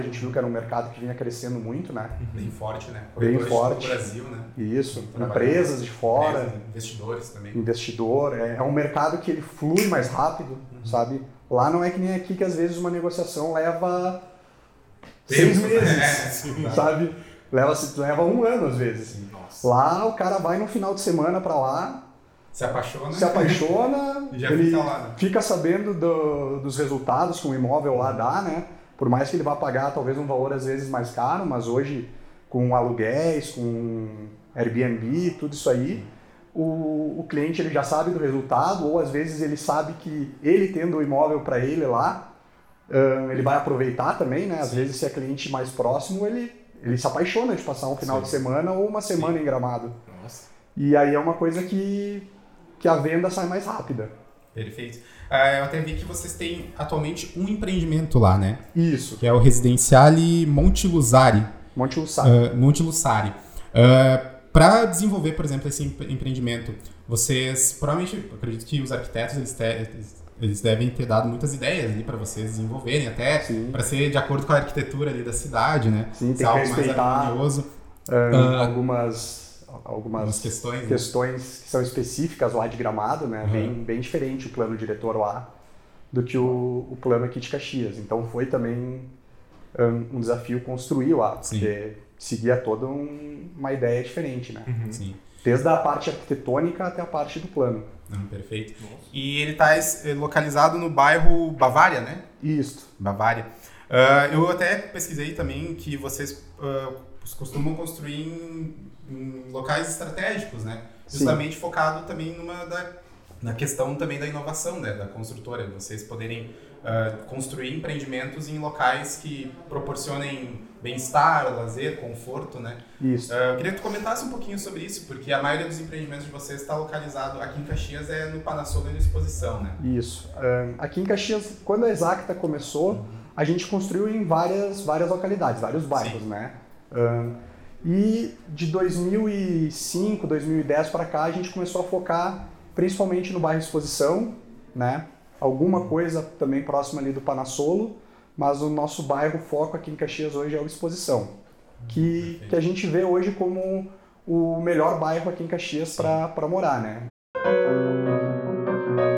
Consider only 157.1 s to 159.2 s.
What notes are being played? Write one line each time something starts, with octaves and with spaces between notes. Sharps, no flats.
C5
F#3 B4 C#5
C3
C3
B2 C#5 D#5
B2
F#3
F#3 C5 D5
B2
C#5 D#5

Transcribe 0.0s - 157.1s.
A gente viu que era um mercado que vinha crescendo muito, né? Bem forte, né? Bem forte. No Brasil, né? Isso. Empresas de fora. Empresas, investidores também. Investidor. É, é, um mercado que ele flui mais rápido, uhum. sabe? Lá não é que nem aqui que às vezes uma negociação leva Tempo, seis meses, né? sabe? leva, leva um ano às vezes. Nossa. Lá o cara vai no final de semana para lá, se apaixona. Se apaixona, já ele fica, lá, né? fica sabendo do, dos resultados que um imóvel lá dá, né? Por mais que ele vá pagar talvez um valor às vezes mais caro, mas hoje com aluguéis, com Airbnb, tudo isso aí, o, o cliente ele já sabe do resultado, ou às vezes ele sabe que ele tendo o imóvel para ele lá, um, ele vai aproveitar também, né? Às Sim. vezes se é cliente mais próximo, ele, ele se apaixona de passar um final Sim. de semana ou uma semana Sim. em Gramado. Nossa. E aí é uma coisa que, que a venda sai mais rápida. Perfeito. Uh, eu até vi que vocês têm atualmente um empreendimento lá, né? Isso. Que é o Residenciale Monte Luzari. Monte Lussari. Uh, Monte Lussari. Uh, para desenvolver, por exemplo, esse empreendimento, vocês provavelmente, acredito que os arquitetos eles, te, eles devem ter dado muitas ideias ali para vocês desenvolverem, até para ser de acordo com a arquitetura ali da cidade, né? Sim, tem que respeitar uh, algumas algumas questões, né? questões que são específicas lá de Gramado, né? Uhum. Bem, bem diferente o plano diretor lá do que o, o plano aqui de Caxias. Então foi também um, um desafio construir lá, Sim. porque seguia toda um, uma ideia diferente, né? Uhum. Sim. Desde a parte arquitetônica até a parte do plano. Hum, perfeito. Nossa. E ele está eh, localizado no bairro Bavária, né? Isso. Bavária. Uh, eu até pesquisei também que vocês uh, costumam construir em, em, locais estratégicos, né? Justamente Sim. focado também numa da, na questão também da inovação, né? Da construtora, vocês poderem uh, construir empreendimentos em locais que proporcionem bem-estar, lazer, conforto, né? Isso. Uh, eu queria que tu comentasse um pouquinho sobre isso, porque a maioria dos empreendimentos de vocês está localizado aqui em Caxias, é no Panasol e no Exposição, né? Isso. Uh, aqui em Caxias, quando a Exacta começou, uhum. a gente construiu em várias, várias localidades, vários bairros, Sim. né? Uh, e de 2005, 2010 para cá, a gente começou a focar principalmente no bairro Exposição, né? alguma coisa também próxima ali do Panassolo, mas o nosso bairro foco aqui em Caxias hoje é o Exposição, que, que a gente vê hoje como o melhor bairro aqui em Caxias para morar, né?